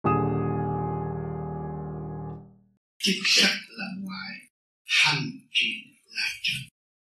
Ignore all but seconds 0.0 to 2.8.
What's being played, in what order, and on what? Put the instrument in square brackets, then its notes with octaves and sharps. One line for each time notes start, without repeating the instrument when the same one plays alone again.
[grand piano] D#1 A#2 D3 G#4 D#6 E7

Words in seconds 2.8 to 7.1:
chức sắc là ngoại, hành trì là chân.